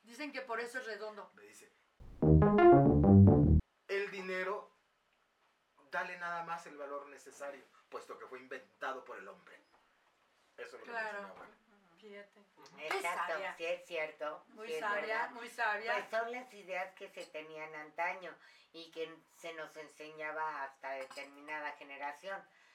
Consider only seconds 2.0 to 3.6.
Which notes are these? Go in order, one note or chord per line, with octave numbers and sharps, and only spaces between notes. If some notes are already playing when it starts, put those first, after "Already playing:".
D#2
G#3
F4
C#3
D2
G2
D2
D#1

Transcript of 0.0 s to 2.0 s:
Dicen que por eso es redondo. Me dice,